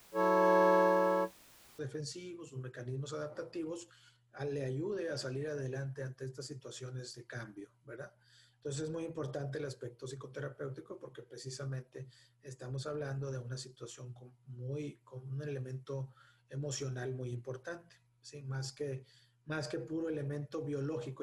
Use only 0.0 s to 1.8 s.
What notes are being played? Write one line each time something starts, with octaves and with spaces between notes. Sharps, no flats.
F#3 E4 A4 C#5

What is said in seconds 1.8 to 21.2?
defensivos, sus mecanismos adaptativos, le ayude a salir adelante ante estas situaciones de cambio, ¿verdad? Entonces es muy importante el aspecto psicoterapéutico porque precisamente estamos hablando de una situación con, muy, con un elemento emocional muy importante, ¿sí? Más que, más que puro elemento biológico,